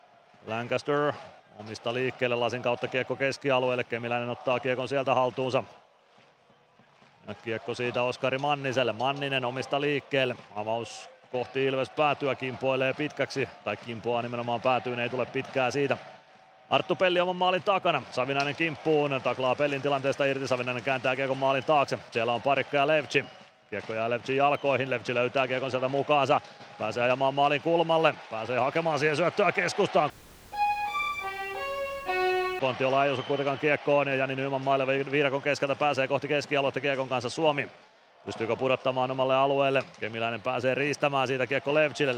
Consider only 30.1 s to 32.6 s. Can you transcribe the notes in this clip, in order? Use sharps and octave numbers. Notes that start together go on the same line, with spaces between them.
G#5
D6
G4
C#5
F#4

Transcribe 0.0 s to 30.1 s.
Lancaster omista liikkeelle lasin kautta kiekko keskialueelle, Kemiläinen ottaa kiekon sieltä haltuunsa, ja kiekko siitä Oskari Manniselle. Manninen omista liikkeelle. Avaus kohti Ilves päätyä kimpoilee pitkäksi. Tai kimpoaa nimenomaan päätyyn, ei tule pitkää siitä. Arttu Pelli oman maalin takana. Savinainen kimppuun, taklaa Pellin tilanteesta irti. Savinainen kääntää kiekon maalin taakse. Siellä on Parikka ja Levci. Kiekko jää Levcin jalkoihin. Levci löytää kiekon sieltä mukaansa. Pääsee ajamaan maalin kulmalle. Pääsee hakemaan siihen syöttöä keskustaan.